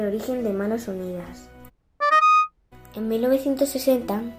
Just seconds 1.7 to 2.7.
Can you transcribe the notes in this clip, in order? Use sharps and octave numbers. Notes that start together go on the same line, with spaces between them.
D5
D#5
D#6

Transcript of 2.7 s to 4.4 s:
En 1960,